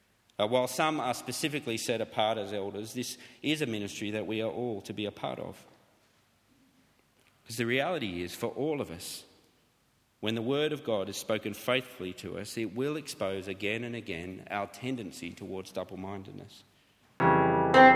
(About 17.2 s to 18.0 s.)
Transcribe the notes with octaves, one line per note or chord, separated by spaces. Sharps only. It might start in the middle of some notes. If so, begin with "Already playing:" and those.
Already playing: F2 C#3 E3 G3
C4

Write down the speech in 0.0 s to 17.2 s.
Uh, while some are specifically set apart as elders, this is a ministry that we are all to be a part of. Because the reality is, for all of us, when the Word of God is spoken faithfully to us, it will expose again and again our tendency towards double mindedness.